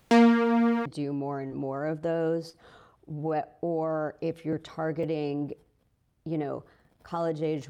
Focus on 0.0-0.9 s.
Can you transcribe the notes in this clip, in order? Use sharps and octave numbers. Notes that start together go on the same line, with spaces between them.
A#3